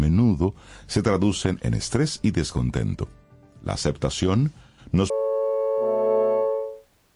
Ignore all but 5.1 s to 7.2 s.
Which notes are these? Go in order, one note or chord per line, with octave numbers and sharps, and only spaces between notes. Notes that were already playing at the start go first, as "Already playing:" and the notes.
Already playing: A4 C#5
B2 A3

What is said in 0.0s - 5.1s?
menudo se traducen en estrés y descontento. La aceptación nos